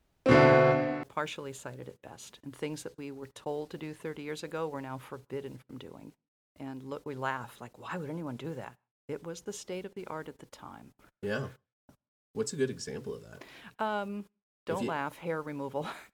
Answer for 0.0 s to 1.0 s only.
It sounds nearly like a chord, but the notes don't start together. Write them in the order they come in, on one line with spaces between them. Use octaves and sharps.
C4 B2 D3 E4